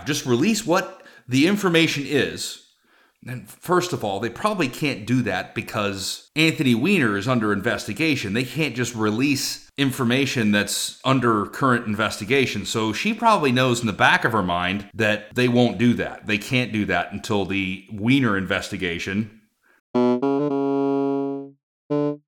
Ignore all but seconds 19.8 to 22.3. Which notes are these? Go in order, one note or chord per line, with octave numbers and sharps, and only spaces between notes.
B2
C#3
D3
C#3
D3